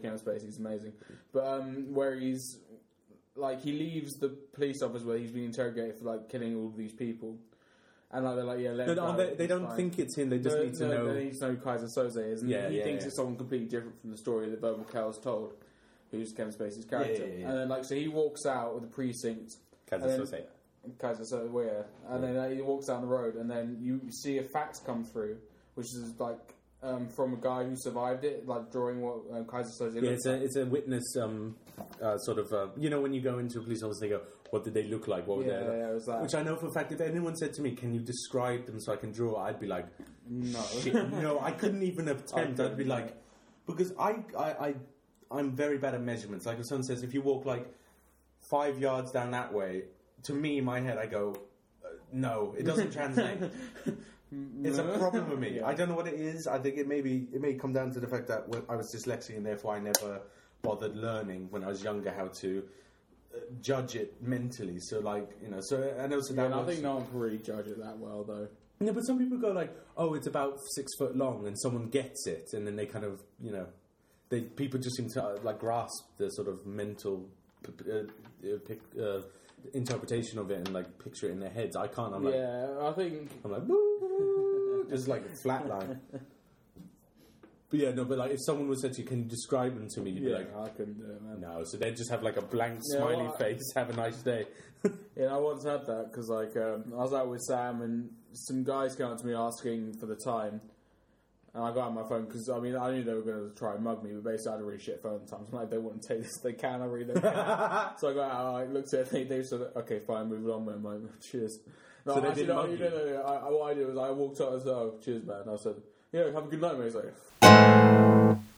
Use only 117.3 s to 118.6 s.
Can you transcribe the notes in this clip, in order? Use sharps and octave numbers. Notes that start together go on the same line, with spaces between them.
A2 E3 G#3 C5 F#5 G#5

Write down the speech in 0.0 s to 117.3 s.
Kevin Spacey, he's amazing. But um, where he's like he leaves the police office where he's been interrogated for like killing all these people, and like they're like yeah, let No, him no, go, they, they it's don't fine. think it's him. They just no, need to no, know. They need to know who Keyser Söze is, and Yeah, he yeah, thinks yeah. it's someone completely different from the story that Verbal Kel's told, who's Kevin Spacey's character. yeah, yeah. And then like so he walks out of the precinct Kaiser and then- Soze. Kaiser so where, and then uh, he walks down the road, and then you see a fax come through, which is like um, from a guy who survived it, like drawing what um, Keyser Söze Yeah, it's a it's a witness um, uh, sort of uh, you know when you go into a police office they go what did they look like? What were Yeah, they yeah, it was that. which I know for a fact if anyone said to me can you describe them so I can draw? I'd be like No. shit no I couldn't even attempt. I'd be like because I, I I I'm very bad at measurements. Like if someone says if you walk like five yards down that way to me in my head I go uh, no it doesn't translate It's a problem with me. Yeah. I don't know what it is. I think it may be, it may come down to the fact that when I was dyslexic and therefore I never bothered learning when I was younger how to uh, judge it mentally. So like you know, so and also Yeah, that and I think no one can really judge it that well, though. no, but some people go like, oh, it's about six foot long, and someone gets it, and then they kind of you know, they people just seem to uh, like grasp the sort of mental. p- p- Uh, uh, pic, uh, interpretation of it and like picture it in their heads. I can't. I'm like, yeah, I think I'm like, "Woo," just like a flat line. But yeah, no, but like if someone was said to you, can you describe them to me? You'd yeah, be like, I couldn't do it, man. no. So they'd just have like a blank Yeah, smiley well, face. Have a nice day. Yeah, I once had that because like um, I was out with Sam and some guys came up to me asking for the time, and I got out my phone because I mean I knew they were going to try and mug me, but basically I had a really shit phone at the time. So I'm like they wouldn't take this, they can, I really don't. care. so I got out, I looked at it, they, they said okay, fine, move on. Man. I'm like cheers. No, So they actually, didn't no, mug no, you? no, no, I, I- what I did was I walked and said, "Oh, cheers, man." I said, "Yeah, have a good night, mate." He's like,